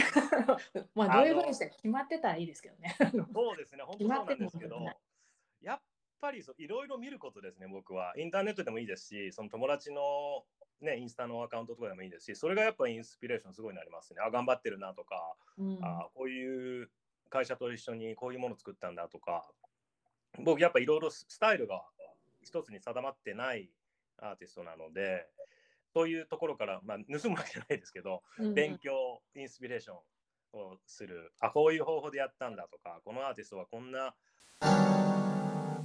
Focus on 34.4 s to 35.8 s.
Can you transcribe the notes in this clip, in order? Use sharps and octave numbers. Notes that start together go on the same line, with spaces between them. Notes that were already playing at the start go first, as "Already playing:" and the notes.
D3 D#3 F#3 G3 B3 C#4